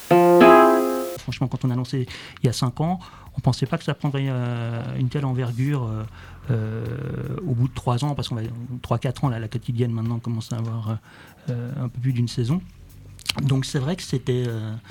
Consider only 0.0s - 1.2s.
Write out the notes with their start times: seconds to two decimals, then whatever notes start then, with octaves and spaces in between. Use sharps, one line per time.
0.11 F3
0.40 C4 E4 G#4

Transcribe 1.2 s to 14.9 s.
Franchement, quand on a lancé il y a 5 ans, on pensait pas que ça prendrait euh, une telle envergure euh, euh, au bout de 3 ans, parce qu'on va 3-4 ans, la quotidienne maintenant commence à avoir un peu plus d'une saison. Donc c'est vrai que c'était